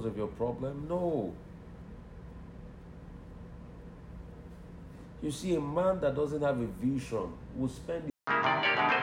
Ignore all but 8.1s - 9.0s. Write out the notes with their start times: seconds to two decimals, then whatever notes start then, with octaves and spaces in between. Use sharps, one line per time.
8.27 C#3 G3 G#3 A#3 E4
8.43 A2 C3 D#3 D5
8.63 A#3 G4 C#5 D5
8.76 F#2 B2 D3 G#3
8.89 A3 A#3 C4 G#4 B4 C5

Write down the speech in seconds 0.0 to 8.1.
of your problem. No. You see, a man that doesn't have a vision will spend